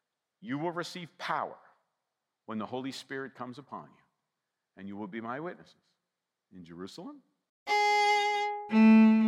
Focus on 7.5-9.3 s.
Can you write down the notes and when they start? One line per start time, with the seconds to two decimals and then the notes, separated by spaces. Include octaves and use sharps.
7.66 G#4
8.70 A3